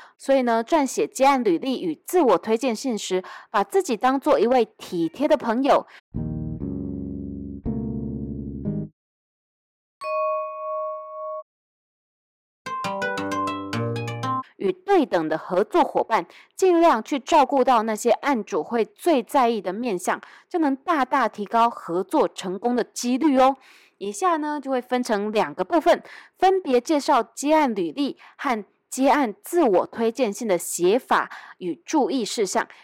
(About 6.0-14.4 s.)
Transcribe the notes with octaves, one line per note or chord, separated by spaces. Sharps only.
A#1 D#2 D#3
C#2 F#2
C#2 B2 A3 A#3
G#1 D#3 G3 G#3
D#5 C#6
C5
G3
B4
G2
C5
E5
A#2
G#5
D5
C4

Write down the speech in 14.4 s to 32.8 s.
与对等的合作伙伴，尽量去照顾到那些案主会最在意的面向，就能大大提高合作成功的几率哦。以下呢，就会分成两个部分，分别介绍接案履历和接案自我推荐信的写法与注意事项。